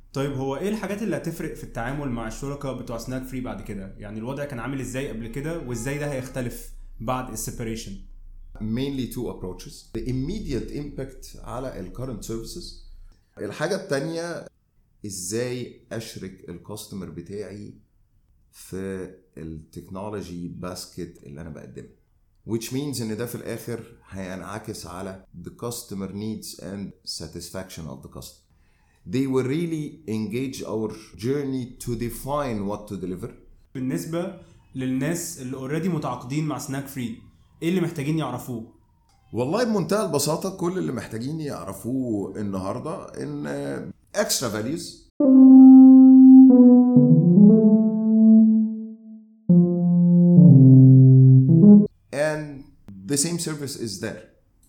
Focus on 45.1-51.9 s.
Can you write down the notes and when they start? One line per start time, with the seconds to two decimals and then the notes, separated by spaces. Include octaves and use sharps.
45.20 D4
45.25 C4
45.50 C4
46.49 B3
46.96 D3
47.09 E3
47.23 F3
47.36 G#3
47.49 A3
49.49 F3
50.37 D3
50.48 C3
51.49 E3
51.62 G#3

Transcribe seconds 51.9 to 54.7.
and the same service is there.